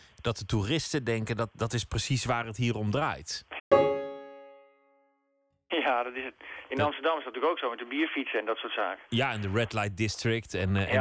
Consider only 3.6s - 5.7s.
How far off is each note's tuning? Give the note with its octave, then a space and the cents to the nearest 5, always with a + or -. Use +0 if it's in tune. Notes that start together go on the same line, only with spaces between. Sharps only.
C#4 +0 G#4 +0 C#5 +0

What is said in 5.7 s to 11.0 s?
Ja, dat is het. In Amsterdam is dat natuurlijk ook zo met de bierfietsen en dat soort zaken. Ja, en de Red Light District en, eh, en, Ja.